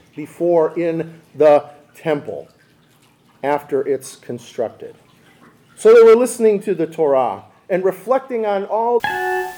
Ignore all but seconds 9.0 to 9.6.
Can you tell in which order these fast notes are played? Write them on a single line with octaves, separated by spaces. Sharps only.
G#5 A5 F#4